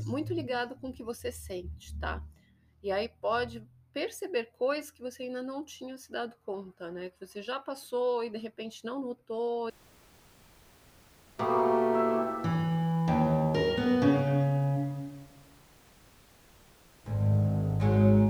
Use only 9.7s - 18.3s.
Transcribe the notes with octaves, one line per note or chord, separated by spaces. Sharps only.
B2 A3 A#3 G4
E4 E5
E3
D#2
A#4
B3
C#3
G#1 D2
G#2 F#3 G#3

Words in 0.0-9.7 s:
muito ligado com o que você sente, tá? E aí pode perceber coisas que você ainda não tinha se dado conta, né? Que você já passou e de repente não notou,